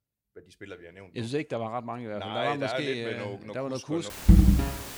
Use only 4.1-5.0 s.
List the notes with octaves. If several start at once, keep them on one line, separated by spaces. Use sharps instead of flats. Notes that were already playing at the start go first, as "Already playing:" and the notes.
E3
D#3
D3
C#3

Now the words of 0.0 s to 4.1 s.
Hvad de spillere, vi har nævnt. Jeg synes ikke, der var ret mange i hvert fald. Nej, der var der måske, er lidt med øh, noget, noget der var noget kusk